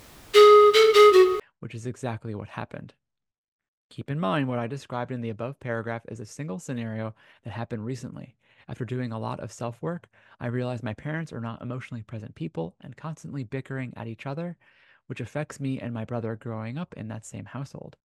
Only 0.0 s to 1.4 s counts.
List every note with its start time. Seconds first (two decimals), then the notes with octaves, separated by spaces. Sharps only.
0.34 G#4
0.74 A4
0.94 G#4
1.13 F#4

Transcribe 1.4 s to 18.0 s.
which is exactly what happened. Keep in mind what I described in the above paragraph is a single scenario that happened recently. After doing a lot of self work, I realized my parents are not emotionally present people and constantly bickering at each other, which affects me and my brother growing up in that same household.